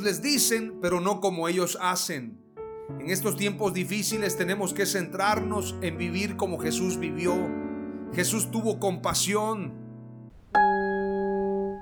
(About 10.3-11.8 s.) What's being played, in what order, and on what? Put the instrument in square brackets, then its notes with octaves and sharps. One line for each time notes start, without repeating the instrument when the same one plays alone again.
[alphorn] G3 [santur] G#5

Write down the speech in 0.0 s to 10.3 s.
les dicen, pero no como ellos hacen. En estos tiempos difíciles tenemos que centrarnos en vivir como Jesús vivió. Jesús tuvo compasión